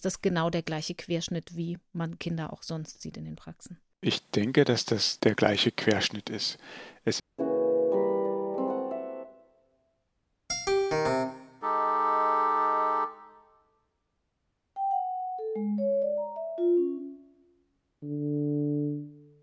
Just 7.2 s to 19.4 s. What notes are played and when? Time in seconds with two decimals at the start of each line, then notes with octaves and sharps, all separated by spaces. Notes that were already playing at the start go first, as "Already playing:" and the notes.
7.38 C#3 E3 A#3 F#4
7.92 G3 A#4 B5
8.25 D5
8.54 G#3 C4
8.66 F#4 A4 F#5
8.91 E5
10.50 F5
10.67 G4
10.91 D#3
11.06 C3
11.62 G#3 D#4 G4 A4
14.76 G5
14.91 F#5
15.39 A4
15.56 G#3
15.78 C#5
16.02 D5
16.17 A#5
16.36 E5
16.58 F4
16.77 C#4
18.03 D3